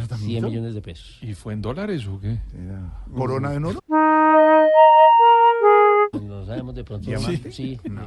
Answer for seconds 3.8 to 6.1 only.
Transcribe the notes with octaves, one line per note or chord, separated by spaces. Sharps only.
D#4
D#5
A#5
A#4
G#4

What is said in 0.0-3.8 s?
100 millones de pesos. ¿Y fue en dólares o qué? ¿Corona de oro?